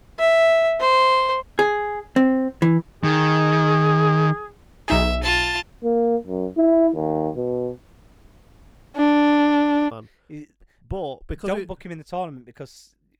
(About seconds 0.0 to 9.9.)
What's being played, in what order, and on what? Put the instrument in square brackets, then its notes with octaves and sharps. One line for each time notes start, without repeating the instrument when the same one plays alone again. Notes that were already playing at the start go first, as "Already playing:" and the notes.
[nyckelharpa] E5
C5
[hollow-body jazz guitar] G#4
C4
E3
[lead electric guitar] D#3 [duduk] G#4
[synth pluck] B1 D#4 G#4 [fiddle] E5
[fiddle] F4 A5
[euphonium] A#3
F#2
E4
D#2
B2
[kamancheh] D4